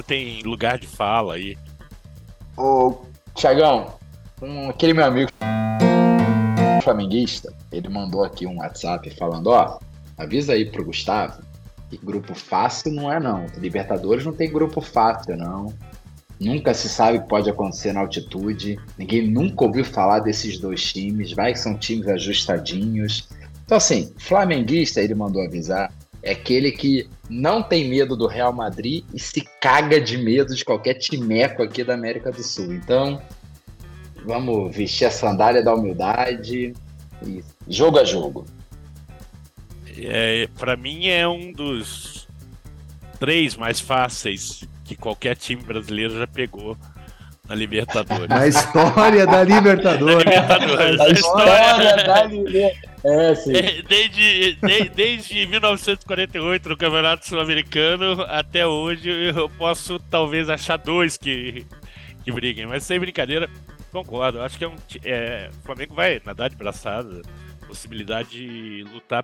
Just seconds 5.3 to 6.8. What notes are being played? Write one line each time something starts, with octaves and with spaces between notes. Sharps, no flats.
A2
F3 A#3
A2
F3 A#3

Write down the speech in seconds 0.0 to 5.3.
tem lugar de fala aí. Ô, Tiagão, um, aquele meu amigo